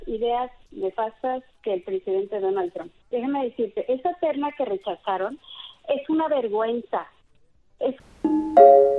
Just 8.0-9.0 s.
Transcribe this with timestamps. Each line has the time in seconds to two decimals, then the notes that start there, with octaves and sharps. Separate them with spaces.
8.24 D#4
8.57 G#4 C#5 F5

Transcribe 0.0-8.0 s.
ideas nefastas que el presidente Donald Trump. Déjame decirte, esa terna que rechazaron es una vergüenza. Es